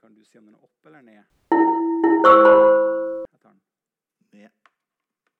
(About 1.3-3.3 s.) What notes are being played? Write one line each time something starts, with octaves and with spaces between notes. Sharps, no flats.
E4
E4
C5 C#6 E6
C5 B5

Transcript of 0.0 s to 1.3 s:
kan du si om den er opp eller ned?